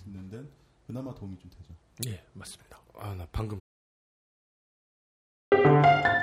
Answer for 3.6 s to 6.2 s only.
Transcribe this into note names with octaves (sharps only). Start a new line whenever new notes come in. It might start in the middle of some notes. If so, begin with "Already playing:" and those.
G4
D3
F5
A6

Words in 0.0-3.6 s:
듣는 데는 그나마 도움이 좀 되죠. 예, 맞습니다. 아, 나 방금